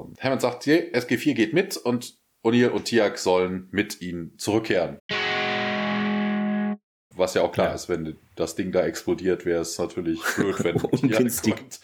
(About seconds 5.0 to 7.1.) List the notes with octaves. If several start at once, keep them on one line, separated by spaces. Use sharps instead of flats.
G#3 F#4